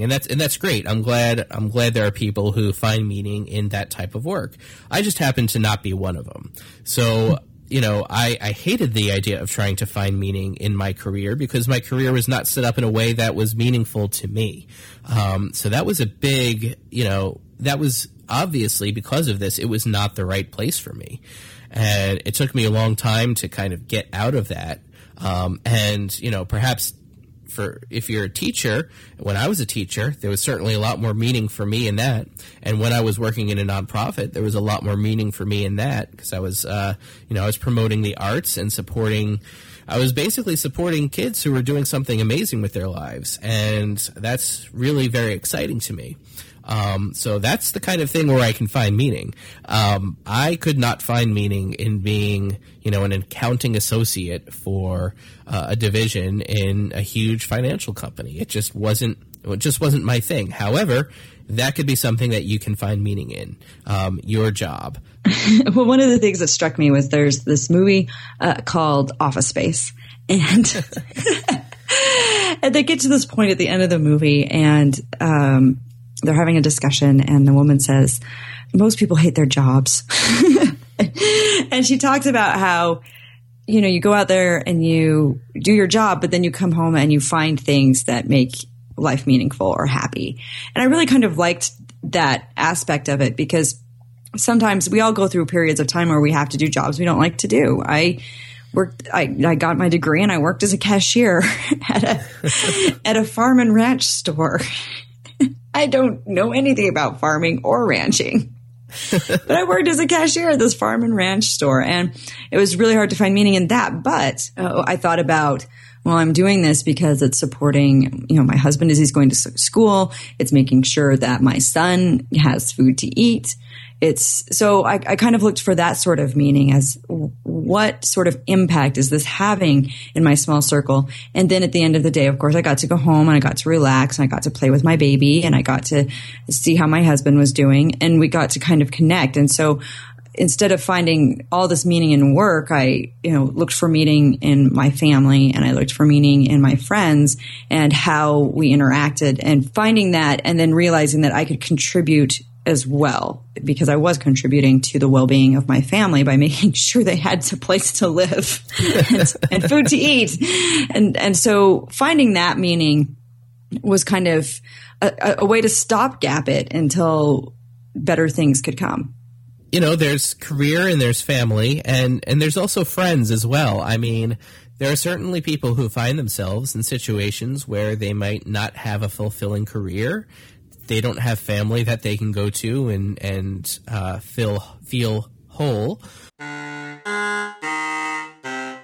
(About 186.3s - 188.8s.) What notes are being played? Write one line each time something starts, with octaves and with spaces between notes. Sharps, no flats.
D3
G#3
D#3
C3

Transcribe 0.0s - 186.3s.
And that's, and that's great. I'm glad, I'm glad there are people who find meaning in that type of work. I just happen to not be one of them. So, you know, I, I hated the idea of trying to find meaning in my career because my career was not set up in a way that was meaningful to me. Um, so that was a big, you know, that was obviously because of this, it was not the right place for me. and it took me a long time to kind of get out of that. Um, and you know, perhaps for if you're a teacher, when I was a teacher, there was certainly a lot more meaning for me in that. And when I was working in a nonprofit, there was a lot more meaning for me in that because I was, uh, you know, I was promoting the arts and supporting. I was basically supporting kids who were doing something amazing with their lives, and that's really very exciting to me. Um, so that's the kind of thing where I can find meaning. Um, I could not find meaning in being, you know, an accounting associate for uh, a division in a huge financial company. It just wasn't. It just wasn't my thing. However, that could be something that you can find meaning in um, your job. well, one of the things that struck me was there's this movie uh, called Office Space, and and they get to this point at the end of the movie, and um, they're having a discussion and the woman says, most people hate their jobs. and she talks about how, you know, you go out there and you do your job, but then you come home and you find things that make life meaningful or happy. And I really kind of liked that aspect of it because sometimes we all go through periods of time where we have to do jobs we don't like to do. I worked I, I got my degree and I worked as a cashier at a at a farm and ranch store. I don't know anything about farming or ranching. but I worked as a cashier at this farm and ranch store, and it was really hard to find meaning in that. But uh, I thought about, well, I'm doing this because it's supporting, you know, my husband as he's going to school. It's making sure that my son has food to eat it's so I, I, kind of looked for that sort of meaning as what sort of impact is this having in my small circle? And then at the end of the day of course i got to go home and i got to relax and i got to play with my baby and i got to see how my husband was doing and we got to kind of connect. And so instead of finding all this meaning in work, I, you know, looked for meaning in my family and I looked for meaning in my friends and how we interacted and finding that and then realizing that I could contribute as well because I was contributing to the well-being of my family by making sure they had a place to live and, and, food to eat. And, and so finding that meaning was kind of a, a way to stopgap it until better things could come. You know, there's career and there's family and, and there's also friends as well. I mean, there are certainly people who find themselves in situations where they might not have a fulfilling career they don't have family that they can go to and and uh, feel feel whole.